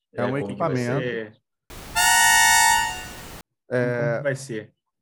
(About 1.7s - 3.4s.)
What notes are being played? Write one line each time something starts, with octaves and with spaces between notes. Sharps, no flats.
F#5 A5 A#5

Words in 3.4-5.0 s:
É... Como vai ser?